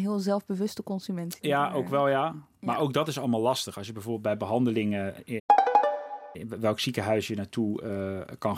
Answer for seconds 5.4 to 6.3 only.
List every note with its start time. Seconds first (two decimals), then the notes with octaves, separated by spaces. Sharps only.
5.50 G#5
5.58 G5
5.67 B4
5.75 G#5
5.83 D5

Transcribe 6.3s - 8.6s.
welk ziekenhuis je naartoe uh, kan